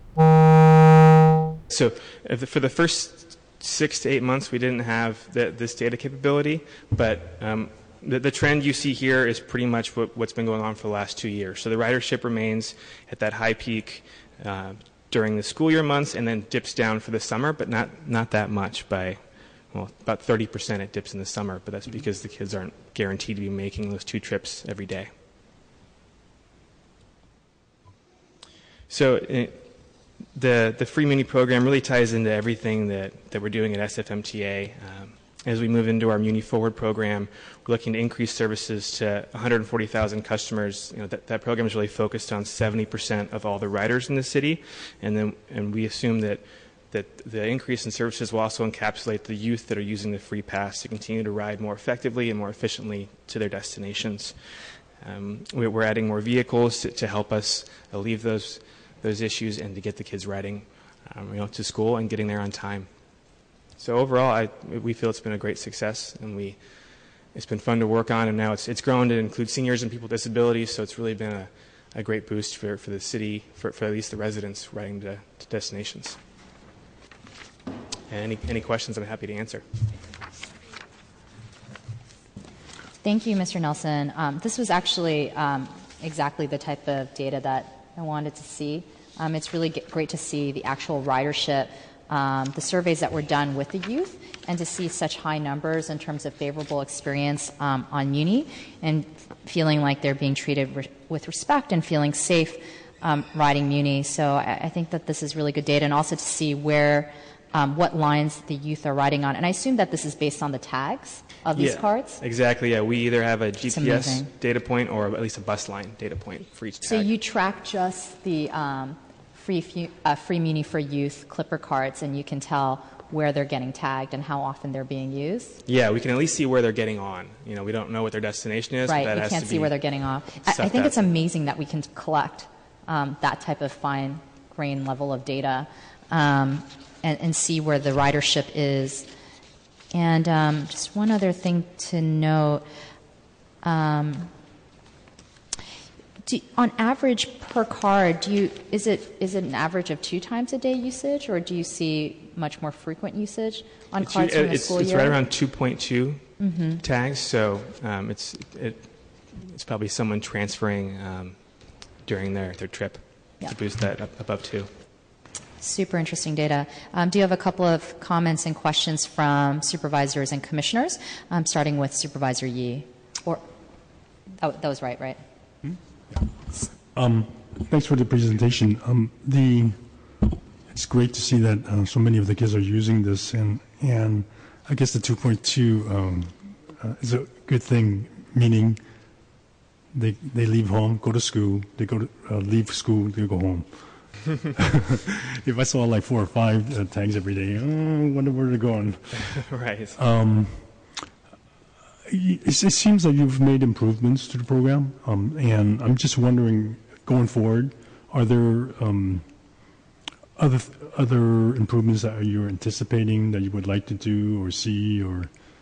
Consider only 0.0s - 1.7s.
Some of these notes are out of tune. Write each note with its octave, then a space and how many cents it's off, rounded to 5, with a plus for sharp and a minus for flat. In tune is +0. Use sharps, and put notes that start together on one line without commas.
D#3 +30